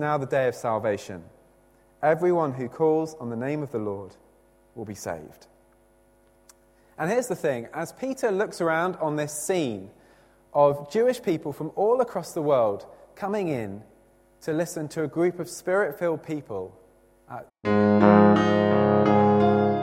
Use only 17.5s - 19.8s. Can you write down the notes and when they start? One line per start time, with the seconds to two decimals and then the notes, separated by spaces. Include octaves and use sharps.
17.65 G#2 G#3
18.00 G#2 F3
18.36 G#2 D#4
18.71 C#3
19.06 G#2 G#4
19.40 F4